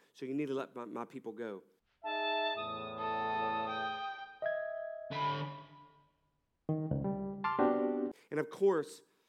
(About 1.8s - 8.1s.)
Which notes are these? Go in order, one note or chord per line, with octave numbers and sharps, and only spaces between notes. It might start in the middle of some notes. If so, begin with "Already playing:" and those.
D#4 G#4 E5 A5
E2 A2 D#6
A4 D#6
G5
D#5 E5 G#6
D3 B5
D#3
C#2
G3
A5 C6 D6 F6
B3 C4 D4 F#4 G4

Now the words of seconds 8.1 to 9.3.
And of course,